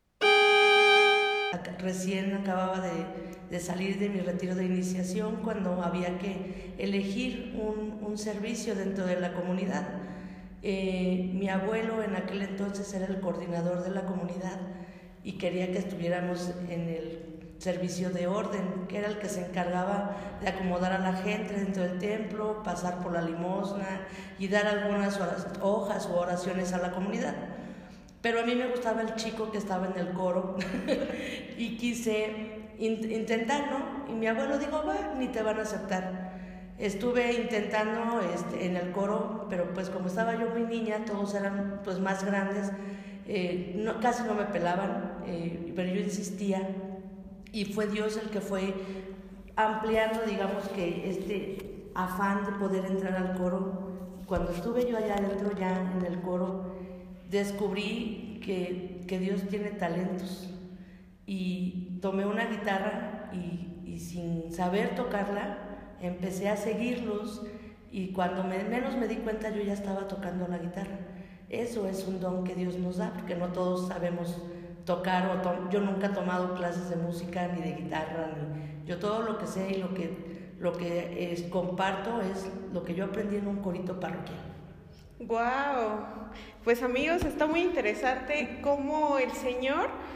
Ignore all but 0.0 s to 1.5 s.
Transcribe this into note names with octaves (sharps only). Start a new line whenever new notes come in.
G#4 G5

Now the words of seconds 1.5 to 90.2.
recién acababa de, de, salir de mi retiro de iniciación cuando había que elegir un, un servicio dentro de la comunidad. Eh, mi abuelo en aquel entonces era el coordinador de la comunidad y quería que estuviéramos en el servicio de orden, que era el que se encargaba de acomodar a la gente dentro del templo, pasar por la limosna y dar algunas hojas o oraciones a la comunidad. Pero a mí me gustaba el chico que estaba en el coro y quise intentarlo Y mi abuelo dijo, va, ni te van a aceptar. Estuve intentando este, en el coro, pero pues como estaba yo muy niña, todos eran pues más grandes, eh, no, casi no me pelaban, eh, pero yo insistía y fue Dios el que fue ampliando, digamos que este afán de poder entrar al coro. Cuando estuve yo allá adentro, ya en el coro, descubrí que, que Dios tiene talentos. Y tomé una guitarra y, y, sin saber tocarla, empecé a seguirlos y cuando menos me di cuenta yo ya estaba tocando la guitarra. Eso es un don que Dios nos da, porque no todos sabemos tocar o yo nunca he tomado clases de música ni de guitarra ni yo todo lo que sé y lo que lo que es, comparto es lo que yo aprendí en un corito parroquial. Wow, pues amigos está muy interesante cómo el Señor